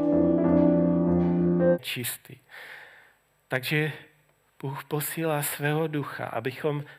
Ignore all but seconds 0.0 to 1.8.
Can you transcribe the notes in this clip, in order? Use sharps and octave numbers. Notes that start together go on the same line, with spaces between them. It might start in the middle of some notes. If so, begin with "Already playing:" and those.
Already playing: E3 D4
F2 E4
E4
F2 D4
F3
F2
F3
C4